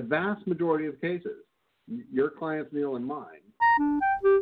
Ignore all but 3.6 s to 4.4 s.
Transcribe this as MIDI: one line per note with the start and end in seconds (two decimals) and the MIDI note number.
3.61 3.75 82
3.78 3.97 62
4.01 4.14 79
4.23 4.37 67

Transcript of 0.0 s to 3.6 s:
vast majority of cases, your clients, Neil, and mine,